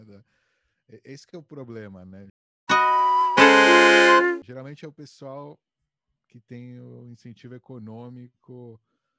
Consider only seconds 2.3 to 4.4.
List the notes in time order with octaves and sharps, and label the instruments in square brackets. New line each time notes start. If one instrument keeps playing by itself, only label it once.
[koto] F#4 D#5 [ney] B5
[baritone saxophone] G#3 [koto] C#4 A4 F#5 [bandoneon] C5 C6 F#6
[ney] F4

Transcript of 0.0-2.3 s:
Da, esse que é o problema, né?